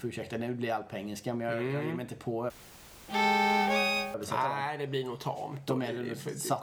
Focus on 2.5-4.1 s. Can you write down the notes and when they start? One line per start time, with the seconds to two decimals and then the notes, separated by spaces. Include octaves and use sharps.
3.10 G#3 G4 A4 G5
3.69 C#5 D#6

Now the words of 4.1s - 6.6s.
översätta. Nej, det blir nog tamt. De är det, satta.